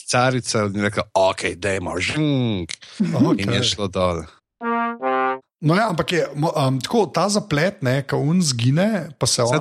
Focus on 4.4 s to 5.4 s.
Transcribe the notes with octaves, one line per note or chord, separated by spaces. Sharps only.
A#3
C3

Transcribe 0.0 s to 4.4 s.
carice, in rekel, ok, dajmo, žink. Okay. In je šlo dol.